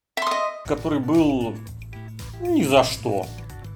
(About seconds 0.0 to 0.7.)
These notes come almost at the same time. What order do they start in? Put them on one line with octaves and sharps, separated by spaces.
E5 C6 D#6 D#5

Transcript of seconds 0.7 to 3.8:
который был ни за что.